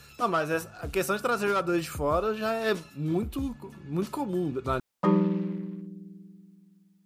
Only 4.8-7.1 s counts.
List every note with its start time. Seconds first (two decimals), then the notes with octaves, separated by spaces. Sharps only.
5.03 F3 G3 D#4 G4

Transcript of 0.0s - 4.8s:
Não, mas a questão de trazer jogadores de fora já é muito, muito comum na